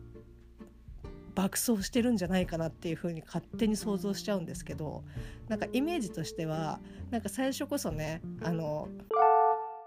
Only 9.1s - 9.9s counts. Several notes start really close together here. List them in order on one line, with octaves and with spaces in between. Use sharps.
A4 D6 F5 F#5 A5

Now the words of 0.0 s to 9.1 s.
爆走してるんじゃないかなっていう風に勝手に想像しちゃうんですけどなんかイメージとしてはなんか最初こそねあの